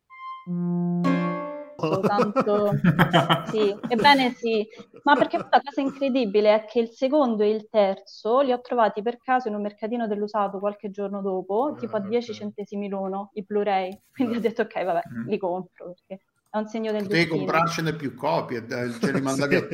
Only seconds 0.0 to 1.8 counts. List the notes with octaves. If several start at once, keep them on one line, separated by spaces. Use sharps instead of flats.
C6
F3
C#4 D4 C5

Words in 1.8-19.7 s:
Terzo, tanto... sì, ebbene sì, ma perché la cosa incredibile è che il secondo e il terzo li ho trovati per caso in un mercatino dell'usato qualche giorno dopo, tipo a 10 centesimi l'uno, i Blu-ray. Quindi ho detto ok, vabbè, mm. li compro perché è un segno del Devi destino. comprarcene più copie, ce li mandavi a tutti.